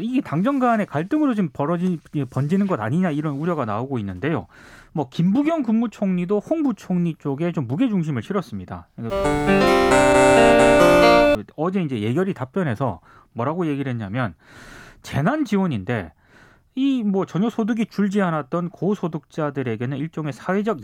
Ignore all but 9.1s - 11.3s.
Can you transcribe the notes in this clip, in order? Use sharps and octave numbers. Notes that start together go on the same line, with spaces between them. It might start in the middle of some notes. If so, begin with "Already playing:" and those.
Already playing: G3
D3
G3
C4 F4
G3
C3 D4
C3
A#3
C3
F3
A#3